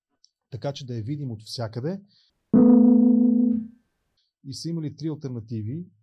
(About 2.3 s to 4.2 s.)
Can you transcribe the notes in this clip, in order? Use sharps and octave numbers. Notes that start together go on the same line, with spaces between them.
A3 B3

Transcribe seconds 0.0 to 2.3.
Така че да е видим от всякъде.